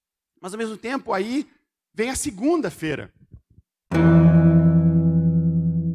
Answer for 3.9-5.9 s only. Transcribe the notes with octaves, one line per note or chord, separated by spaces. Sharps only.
F2 E3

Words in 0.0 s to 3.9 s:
Mas ao mesmo tempo, aí vem a segunda-feira.